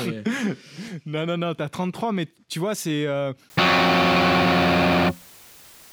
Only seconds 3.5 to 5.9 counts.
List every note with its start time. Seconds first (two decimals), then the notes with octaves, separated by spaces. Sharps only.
3.58 F2 F#3